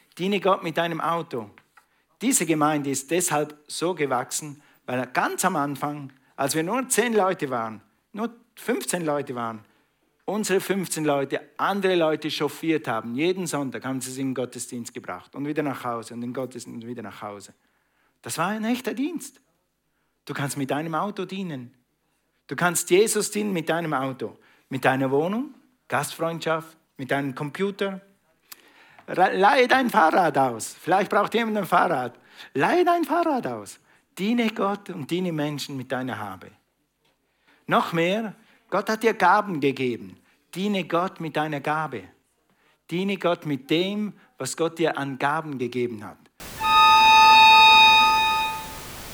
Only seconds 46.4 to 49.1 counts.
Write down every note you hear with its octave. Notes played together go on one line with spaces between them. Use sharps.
A5 D#6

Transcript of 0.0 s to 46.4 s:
Diene Gott mit deinem Auto. Diese Gemeinde ist deshalb so gewachsen, weil ganz am Anfang, als wir nur zehn Leute waren, nur 15 Leute waren, unsere 15 Leute andere Leute chauffiert haben. Jeden Sonntag haben sie sie in den Gottesdienst gebracht und wieder nach Hause und in den Gottesdienst und wieder nach Hause. Das war ein echter Dienst. Du kannst mit deinem Auto dienen. Du kannst Jesus dienen mit deinem Auto, mit deiner Wohnung, Gastfreundschaft, mit deinem Computer. Leihe dein Fahrrad aus. Vielleicht braucht jemand ein Fahrrad. Leihe dein Fahrrad aus. Diene Gott und diene Menschen mit deiner Habe. Noch mehr, Gott hat dir Gaben gegeben. Diene Gott mit deiner Gabe. Diene Gott mit dem, was Gott dir an Gaben gegeben hat.